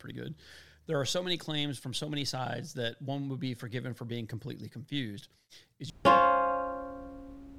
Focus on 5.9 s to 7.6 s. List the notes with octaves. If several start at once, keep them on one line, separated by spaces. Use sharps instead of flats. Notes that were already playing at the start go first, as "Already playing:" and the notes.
C#4 F4 C5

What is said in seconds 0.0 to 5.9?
pretty good. There are so many claims from so many sides that one would be forgiven for being completely confused. Is